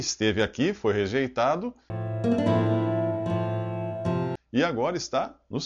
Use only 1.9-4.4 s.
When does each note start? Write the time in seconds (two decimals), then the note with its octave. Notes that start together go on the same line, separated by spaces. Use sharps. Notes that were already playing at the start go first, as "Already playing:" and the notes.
Already playing: A2 F3
2.24 A#3
2.31 C4
2.38 D4
2.46 A2 F3 E4
3.26 A2 F3
4.05 C3 F3